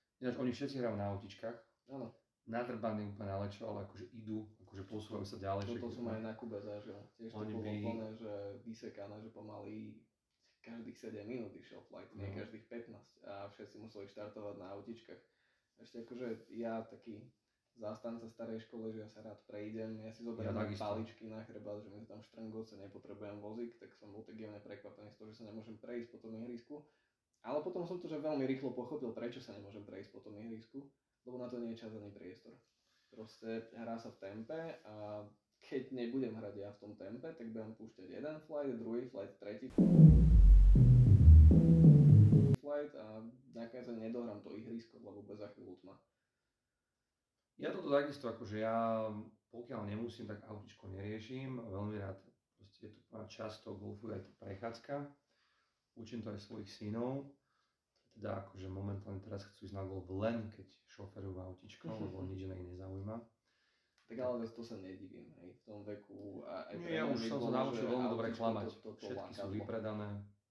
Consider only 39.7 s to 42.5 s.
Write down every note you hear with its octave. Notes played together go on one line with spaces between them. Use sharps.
F3
D#3
A1
F#1
B2
G2
D#2
E3
D3
G#2
C#3